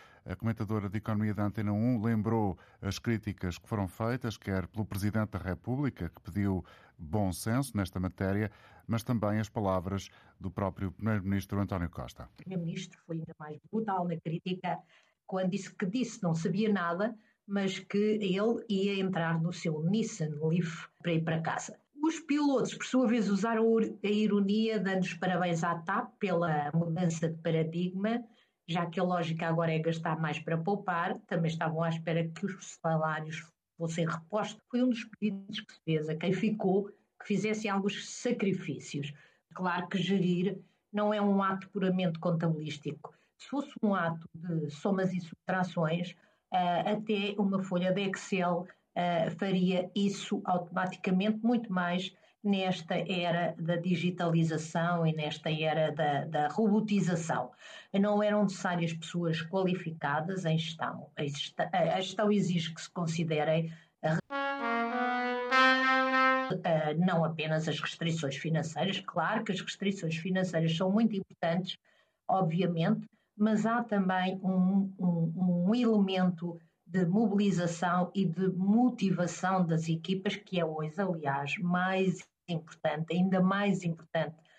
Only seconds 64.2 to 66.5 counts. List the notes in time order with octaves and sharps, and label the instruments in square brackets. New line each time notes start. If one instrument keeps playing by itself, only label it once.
[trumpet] C#4
A#3
B3
C4
C4
C4